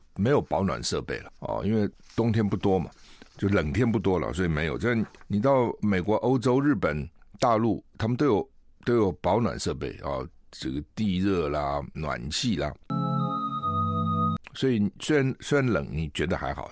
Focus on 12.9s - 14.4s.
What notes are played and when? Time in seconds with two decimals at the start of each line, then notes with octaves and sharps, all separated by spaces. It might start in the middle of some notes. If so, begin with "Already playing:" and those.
Already playing: C#3 F3 A3 C#4 E6
13.18 D#6
13.61 G2 E3 A3 D#6
14.05 D#6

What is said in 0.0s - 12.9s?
没有保暖设备了哦，因为冬天不多嘛，就冷天不多了，所以没有。这你到美国、欧洲、日本、大陆，他们都有。都有保暖设备啊、这个地热啦、暖气啦，